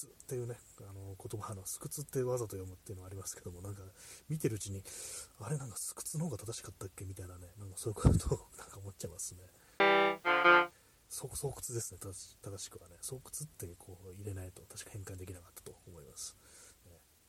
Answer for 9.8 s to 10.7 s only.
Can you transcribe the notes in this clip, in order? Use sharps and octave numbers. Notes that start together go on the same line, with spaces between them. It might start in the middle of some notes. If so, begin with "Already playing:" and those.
Already playing: E3 G3
D3 F3
D3 F3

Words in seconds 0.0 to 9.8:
ていうね、あの言葉、の、巣窟ってわざと読むっていうのはありますけども、なんか見てるうちに、あれなんか巣窟の方が正しかったっけ？みたいなね、なんかそういうことを なんか思っちゃいますね。